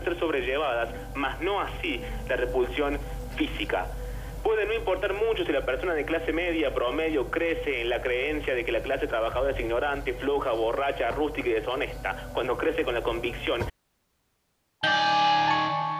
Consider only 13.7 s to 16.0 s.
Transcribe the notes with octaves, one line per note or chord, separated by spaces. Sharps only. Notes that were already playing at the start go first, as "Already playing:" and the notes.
D#3 D5 G#5 G6
A5 C#6